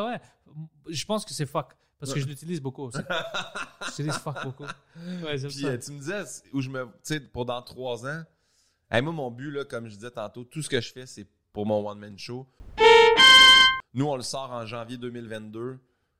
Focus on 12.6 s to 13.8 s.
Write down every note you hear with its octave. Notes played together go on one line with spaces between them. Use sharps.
A4 A#4
C6 G6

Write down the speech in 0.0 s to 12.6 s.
ouais, Je pense que c'est fuck. Parce que je l'utilise beaucoup aussi. J'utilise fuck beaucoup. Ouais, Puis ça. euh, tu me disais où je me. Tu sais, pour dans trois ans. Hey, moi, mon but, là, comme je disais tantôt, tout ce que je fais, c'est pour mon one-man show.